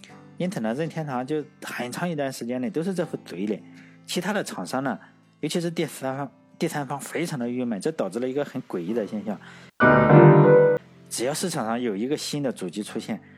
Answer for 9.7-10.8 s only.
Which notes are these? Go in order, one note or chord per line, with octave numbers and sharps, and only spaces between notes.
D2 B2 D#4 D6 F#6
D3 D#3 G3 F4
B4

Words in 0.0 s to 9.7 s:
因此呢，任天堂就很长一段时间内都是这副嘴脸。其他的厂商呢，尤其是第三方，第三方非常的郁闷，这导致了一个很诡异的现象：